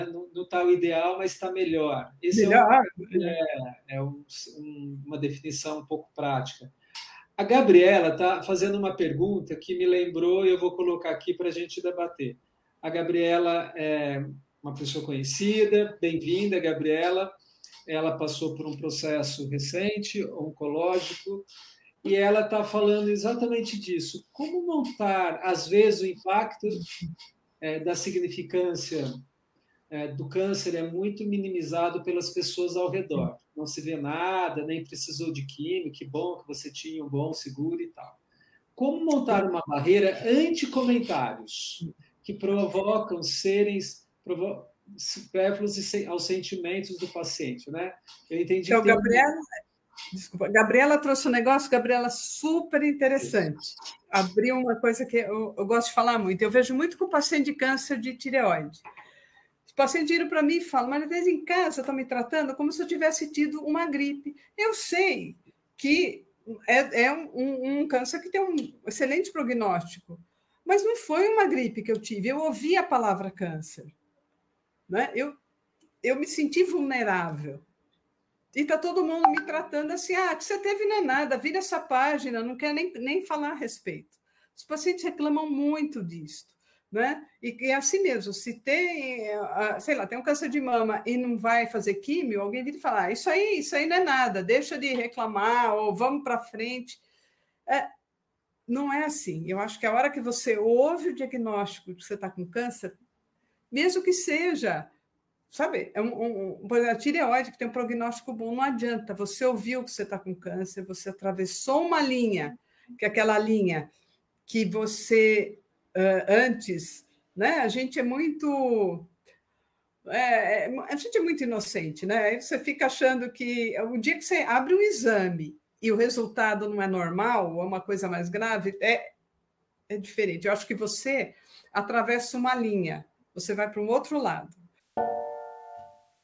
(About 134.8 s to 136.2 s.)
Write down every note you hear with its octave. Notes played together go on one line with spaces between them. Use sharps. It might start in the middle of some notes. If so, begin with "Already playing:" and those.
A#4 D5 F5 F#5 A5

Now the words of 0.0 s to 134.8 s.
Não está o ideal, mas está melhor. Esse melhor. é, é um, um, uma definição um pouco prática. A Gabriela está fazendo uma pergunta que me lembrou e eu vou colocar aqui para a gente debater. A Gabriela é uma pessoa conhecida, bem-vinda, Gabriela. Ela passou por um processo recente, oncológico, e ela está falando exatamente disso. Como montar, às vezes, o impacto é, da significância é, do câncer é muito minimizado pelas pessoas ao redor. Não se vê nada, nem precisou de química, que bom que você tinha um bom seguro e tal. Como montar uma barreira anti-comentários que provocam serem provo supérfluos aos sentimentos do paciente, né? Eu entendi. Então, Gabriela, Desculpa, Gabriela trouxe um negócio, Gabriela, super interessante. Abriu uma coisa que eu, eu, gosto de falar muito. Eu vejo muito com o paciente de câncer de tireoide. Os pacientes viram para mim e falam, mas vezes em casa estão me tratando como se eu tivesse tido uma gripe. Eu sei que é, é um, um câncer que tem um excelente prognóstico, mas não foi uma gripe que eu tive. Eu ouvi a palavra câncer. Né? Eu, eu me senti vulnerável. E está todo mundo me tratando assim: ah, que você teve não é nada, vira essa página, não quer nem, nem falar a respeito. Os pacientes reclamam muito disso. Né? E é assim mesmo, se tem, sei lá, tem um câncer de mama e não vai fazer químio, alguém vira e fala, ah, isso aí, isso aí não é nada, deixa de reclamar, ou vamos para frente. É, não é assim. Eu acho que a hora que você ouve o diagnóstico de que você está com câncer, mesmo que seja sabe, é um, um, a tireoide que tem um prognóstico bom, não adianta. Você ouviu que você está com câncer, você atravessou uma linha, que é aquela linha que você antes, né? A gente é muito. É, é, a gente é muito inocente, né? Aí você fica achando que o dia que você abre um exame e o resultado não é normal, ou é uma coisa mais grave, é, é diferente. Eu acho que você atravessa uma linha, você vai para um outro lado